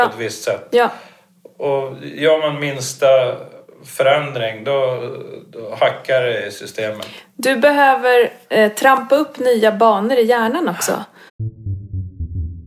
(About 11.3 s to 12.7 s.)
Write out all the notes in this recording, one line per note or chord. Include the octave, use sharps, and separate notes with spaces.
A2
G2
F#2
E2
F#2
E2